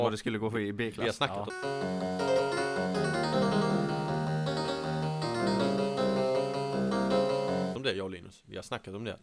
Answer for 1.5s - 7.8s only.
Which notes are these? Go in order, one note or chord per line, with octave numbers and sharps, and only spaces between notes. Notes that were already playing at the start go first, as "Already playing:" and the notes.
Already playing: F#4
C#3
F#2
F#2
C#3 A#4
C5
C#3 A#4
F4
C#3 F#4
F#2
D#2 G#4
F#4
D#2 F4
D#4
C2 C4
A#3
D#3 G#3
A#3
C#2
D#3
D#2
D#2
D#2 C#4
D#4
D#3 C#4
D#2
D#3
A#2 D#4
F4
C2
D#4
C#3 C#4
C#3
C2 C4
C3
C#3
C#3
C2
C2 A#3
C#3 C4
C#3
F#2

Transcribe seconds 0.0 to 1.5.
än vad det skulle gå för i Vi har B-klass snackat Ja.